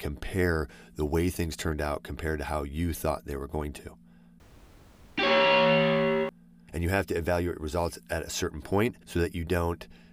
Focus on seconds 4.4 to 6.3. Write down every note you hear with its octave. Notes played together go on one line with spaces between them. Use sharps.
G4 C#5